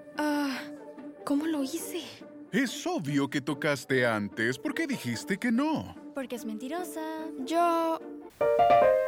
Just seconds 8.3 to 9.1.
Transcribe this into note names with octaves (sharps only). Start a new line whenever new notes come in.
A#4 D5
D5 F5
D5 F5
C5 D#5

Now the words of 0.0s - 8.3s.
Ah, ¿Cómo lo hice? Es obvio que tocaste antes. ¿Por qué dijiste que no? Porque es mentirosa. Yo...